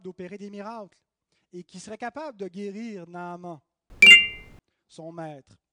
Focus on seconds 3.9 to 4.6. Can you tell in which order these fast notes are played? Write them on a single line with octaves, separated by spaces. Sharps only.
D7 F7 C7